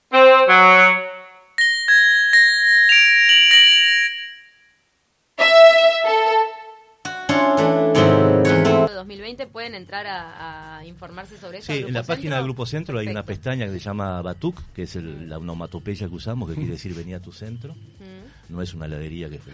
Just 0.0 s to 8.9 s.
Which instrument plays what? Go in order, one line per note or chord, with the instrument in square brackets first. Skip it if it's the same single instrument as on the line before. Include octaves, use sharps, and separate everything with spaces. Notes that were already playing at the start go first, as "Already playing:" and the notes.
[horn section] C4
F#3
[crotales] A#6 G7
G#6
A#6
D7 F7
F#7
A#6 F#7
[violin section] E5
A4
[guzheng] F#4
C#4 D4 E4 F4 C#5 F5
E3 A3 D4
G#2 C3 D#3 F3 F#3 E4
E2 B4 C#5
A3 C4 E4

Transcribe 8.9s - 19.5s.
de 2020. Pueden entrar a, a informarse sobre eso. Sí, en la página del Grupo Centro hay una pestaña que se llama Batuk, que es el- la onomatopeya que usamos, que quiere decir venía a tu centro. Mm. No es una heladería que fue